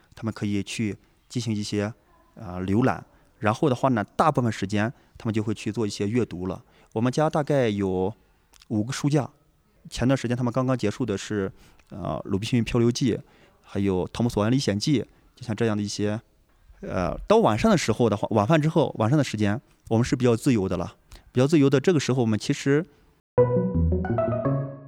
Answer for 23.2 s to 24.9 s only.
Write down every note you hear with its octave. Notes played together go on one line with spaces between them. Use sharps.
B2 B4
F#3
E2
F#3
A#2 F#5
E5
A#2 D#5
C#3 C#5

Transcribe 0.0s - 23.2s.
他们可以去进行一些啊、呃浏览。然后的话呢，大部分时间他们就会去做一些阅读了。我们家大概有五个书架，前段时间他们刚刚结束的是呃《鲁滨逊漂流记》，还有《汤姆索恩历险记》，就像这样的一些。呃，到晚上的时候的话，晚饭之后，晚上的时间我们是比较自由的了，比较自由的。这个时候，我们其实，